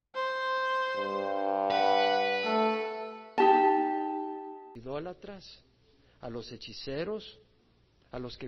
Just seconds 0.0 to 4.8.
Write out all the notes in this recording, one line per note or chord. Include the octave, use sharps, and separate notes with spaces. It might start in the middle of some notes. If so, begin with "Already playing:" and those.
C5
G2
B4 F#5
A3 A4
D#4 G4 A5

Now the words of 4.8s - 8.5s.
idólatras, a los hechiceros, a los que